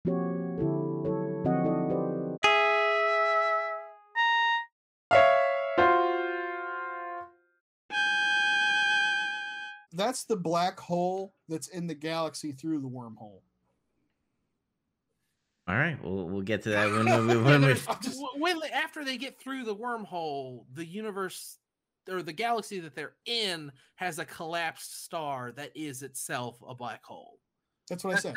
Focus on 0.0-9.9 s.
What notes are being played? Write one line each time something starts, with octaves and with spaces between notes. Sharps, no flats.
F3 A#3 C4 F#4 G4 C#5
D3 E4 G4 A4
F#3 E4 A4 C#5
D3 F3 C4 F#4 D#5 F#5
D#4 E4 A4 D5 D#5
G4 B4 C5 D5
G#4 E5
A#5
C#5 E5 F5
F4 F#4 C5
G#5 G6